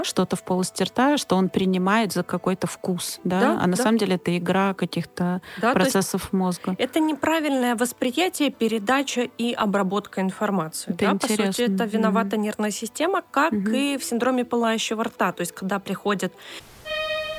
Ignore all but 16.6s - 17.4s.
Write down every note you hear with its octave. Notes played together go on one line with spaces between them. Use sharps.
D#5